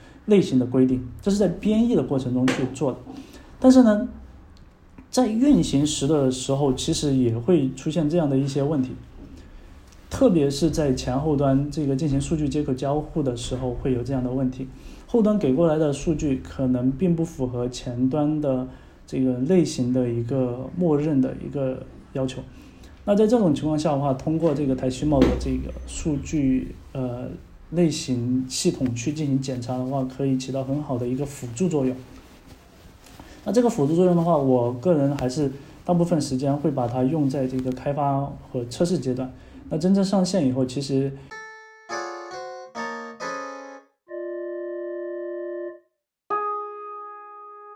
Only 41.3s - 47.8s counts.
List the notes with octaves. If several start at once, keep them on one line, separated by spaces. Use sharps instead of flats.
A4
F4 G#4 A4 C#5 D5 F#5
F#4 C5
A#3 D#4 C#5 A5 A#5
C#4 G#4 A4 B4 C5 D#5
F4 D5 D#5
G#4